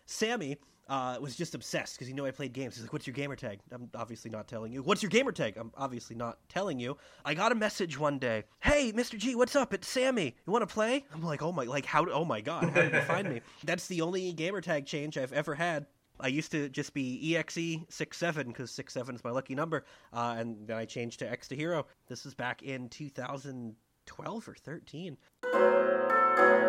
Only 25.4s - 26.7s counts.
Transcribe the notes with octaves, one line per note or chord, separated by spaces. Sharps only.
B4
A2 F#3 B3 C5
A4
A2 F#3 B3 G#4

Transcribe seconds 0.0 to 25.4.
Sammy uh, was just obsessed because he knew I played games. He's like, "What's your gamer tag?" I'm obviously not telling you. "What's your gamer tag?" I'm obviously not telling you. I got a message one day. "Hey, Mr. G, what's up? It's Sammy. You want to play?" I'm like, "Oh my, like how? Oh my god, how did you find me?" That's the only gamer tag change I've ever had. I used to just be E EXE67 because six seven is my lucky number, uh, and then I changed to X to Hero. This is back in 2012 or 13.